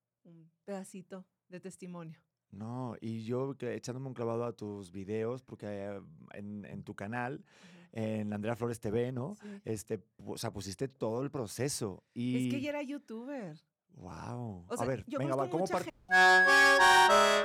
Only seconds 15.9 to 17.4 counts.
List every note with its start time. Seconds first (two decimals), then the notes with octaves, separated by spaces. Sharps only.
16.12 F#3 F#5 G#6
16.46 C#4 G4 C#5
16.79 F#4 G5 A#5
17.09 G#3 D5 E5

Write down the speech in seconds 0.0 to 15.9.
un pedacito de testimonio. No, y yo echándome un clavado a tus videos, porque eh, en, tu canal, en Andrea Flores TV, ¿no? Este, o sea, pusiste todo el proceso. Y... Es que ella era youtuber. Wow. O sea, a ver, yo venga, va, ¿cómo mucha parte?